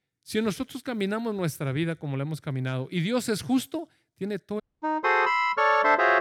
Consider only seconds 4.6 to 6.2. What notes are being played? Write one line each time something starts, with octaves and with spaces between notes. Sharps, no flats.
D#4
F#4 G#4 A4 C5 C6 D#6
B5 C6 E6
A4 C#5 D5 C#6 F6
D4 A4 C5 E5 C6
F4 F#4 G#4 C5 C#5 E5